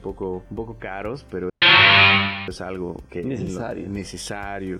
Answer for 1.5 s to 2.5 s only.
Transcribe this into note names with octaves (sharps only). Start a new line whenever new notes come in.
F3
F#3
G2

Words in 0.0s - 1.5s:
poco, un poco caros, pero